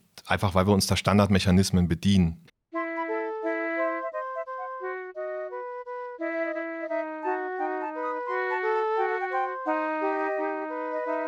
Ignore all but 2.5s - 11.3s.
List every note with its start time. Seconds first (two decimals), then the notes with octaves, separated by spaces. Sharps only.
2.73 E4 C6
2.96 B5
3.08 A4
3.42 E4 E5
3.77 C5 E5
4.02 E5
4.12 C5 D#5
4.35 E5
4.46 C5
4.58 F#5
4.81 F#4
5.16 F#4 D#5
5.50 B4
5.85 B4
6.20 E4 D#5
6.32 E5
6.44 D#5
6.54 E4
6.82 D#5
6.89 D#4 E5
7.24 F#4 A5
7.58 D#4 G5
7.81 A5
7.93 B4
8.04 D#6
8.27 F#4 C6
8.51 A5
8.62 A4
8.74 A5
8.97 F#4 G5
9.09 F#5
9.20 G5
9.32 C5 G5
9.66 D#4 F#5
10.01 G4
10.12 D#5
10.36 D#4
10.70 B4
10.93 D#5
11.05 D#4 E5